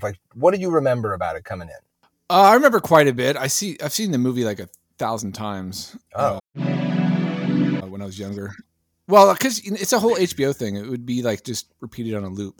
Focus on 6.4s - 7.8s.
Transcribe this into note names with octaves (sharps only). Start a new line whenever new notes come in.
C#3 E3 F#3 B3 D4 E4